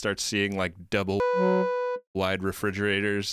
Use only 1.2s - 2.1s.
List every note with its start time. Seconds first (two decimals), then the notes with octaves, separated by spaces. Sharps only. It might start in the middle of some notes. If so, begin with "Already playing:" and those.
Already playing: B4
1.36 F#3